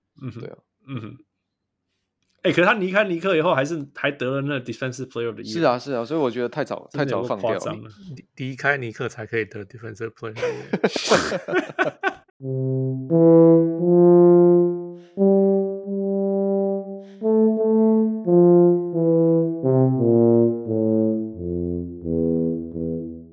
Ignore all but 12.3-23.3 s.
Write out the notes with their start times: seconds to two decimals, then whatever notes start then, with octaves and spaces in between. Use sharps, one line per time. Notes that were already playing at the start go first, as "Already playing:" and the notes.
12.43 C3
13.11 E3
13.80 F3
15.18 G3
15.86 G3
17.23 A3
17.58 A3
18.27 F3
18.94 E3
19.63 C3
19.98 A#2
20.67 A2
21.35 F2
22.04 E2
22.72 E2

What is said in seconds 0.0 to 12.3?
嗯，对啊，嗯哼。哎，可是他离开尼克以后，还是还得了那 Defensive Player 的。是啊，是啊，所以我觉得太早太早放掉了。离开尼克才可以得 Defensive Player。